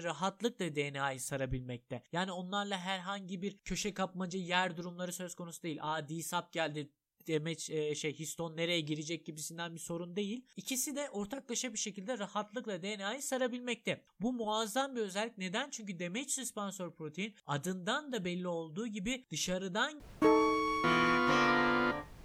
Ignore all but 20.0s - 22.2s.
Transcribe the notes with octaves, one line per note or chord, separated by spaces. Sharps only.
D#4 A4 C#6
B2 E3 B3 F4
D3 A#3 C4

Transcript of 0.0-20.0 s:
rahatlıkla DNA'yı sarabilmekte. Yani onlarla herhangi bir köşe kapmaca yer durumları söz konusu değil. Aa D-sub geldi demeç e, şey histon nereye girecek gibisinden bir sorun değil. İkisi de ortaklaşa bir şekilde rahatlıkla DNA'yı sarabilmekte. Bu muazzam bir özellik. Neden? Çünkü damage suspensor protein adından da belli olduğu gibi dışarıdan